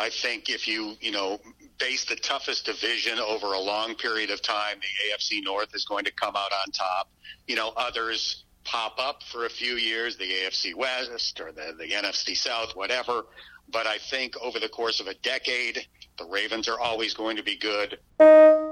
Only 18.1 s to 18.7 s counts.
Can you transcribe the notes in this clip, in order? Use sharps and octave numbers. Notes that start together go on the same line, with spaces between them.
D#4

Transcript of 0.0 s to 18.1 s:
I think if you, you know, base the toughest division over a long period of time, the AFC North is going to come out on top. You know, others pop up for a few years, the AFC West or the, the NFC South, whatever. But I think over the course of a decade, the Ravens are always going to be good.